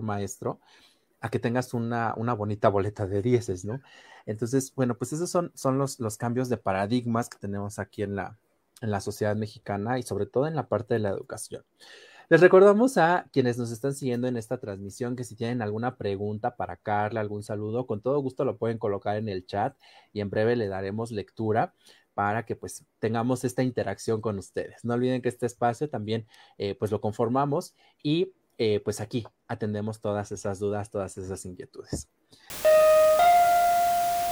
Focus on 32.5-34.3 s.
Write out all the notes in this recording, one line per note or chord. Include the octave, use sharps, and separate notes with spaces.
D#5
F5